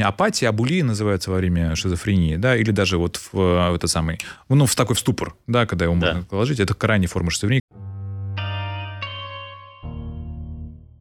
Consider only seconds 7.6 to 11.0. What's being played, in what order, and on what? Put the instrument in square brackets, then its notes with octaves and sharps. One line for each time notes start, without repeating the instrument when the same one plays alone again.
[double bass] G2
[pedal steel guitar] D#4 D5 F5
C#5 C6
[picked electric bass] F1 D#2 A#2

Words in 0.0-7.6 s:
апатия, абулия называется во время шизофрении, да, или даже вот в, э, в это самый, ну, в такой в ступор, да, когда его Да. можно положить. Это крайняя форма шизофрении,